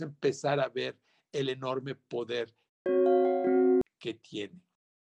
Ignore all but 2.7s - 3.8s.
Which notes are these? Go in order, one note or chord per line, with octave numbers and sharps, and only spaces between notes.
C4 F#4 C#5
F5
F#5
C4 F#4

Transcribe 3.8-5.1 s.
que tiene.